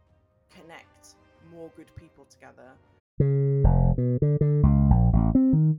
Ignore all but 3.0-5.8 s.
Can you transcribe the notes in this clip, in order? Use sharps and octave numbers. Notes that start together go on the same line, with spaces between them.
C#3
F1
B2
D3
D3
C#2
A#1
A1
C4
D#3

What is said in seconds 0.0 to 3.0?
connect more good people together